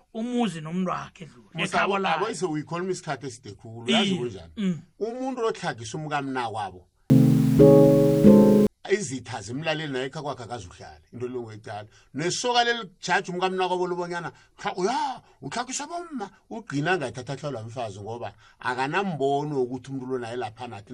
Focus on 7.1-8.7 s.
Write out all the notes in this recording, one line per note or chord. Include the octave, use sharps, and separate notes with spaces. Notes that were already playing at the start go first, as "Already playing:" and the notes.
Already playing: C3 D#3 A3 C4
D#3 A3 D#4 G#4 C#5
G#3 C#4 F#4 A4 C5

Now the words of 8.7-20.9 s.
izitha zimlaleli naye ekha kwakhe akazuhlala into longecala nesoka leli jaji umkamna kwabo lobonyana ya uhlakiswa bomma ugqina ngayithatha ahlolwa mfazi ngoba akanambono wokuthi umntu lo naye lapha nathi